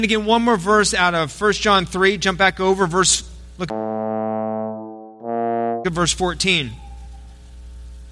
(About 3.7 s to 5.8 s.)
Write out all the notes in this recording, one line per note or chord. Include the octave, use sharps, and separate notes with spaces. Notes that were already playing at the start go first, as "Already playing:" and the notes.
Already playing: A2
A#2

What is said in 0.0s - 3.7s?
again, one more verse out of 1 John 3. Jump back over, verse, look